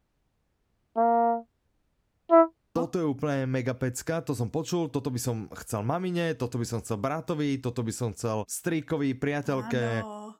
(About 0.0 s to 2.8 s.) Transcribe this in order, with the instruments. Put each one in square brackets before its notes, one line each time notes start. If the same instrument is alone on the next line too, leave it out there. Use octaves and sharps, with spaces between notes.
[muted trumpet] A#3
E4